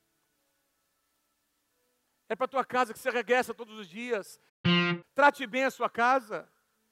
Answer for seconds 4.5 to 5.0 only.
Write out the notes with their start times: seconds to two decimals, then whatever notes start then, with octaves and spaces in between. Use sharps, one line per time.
4.65 F3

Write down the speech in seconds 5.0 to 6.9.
Trate bem a sua casa.